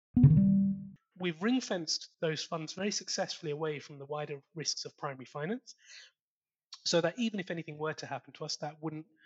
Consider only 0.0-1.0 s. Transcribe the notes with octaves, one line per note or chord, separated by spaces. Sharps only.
B3
C#3
D#3
G3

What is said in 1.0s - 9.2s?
we've ring fenced those funds very successfully away from the wider risks of primary finance, so that even if anything were to happen to us, that wouldn't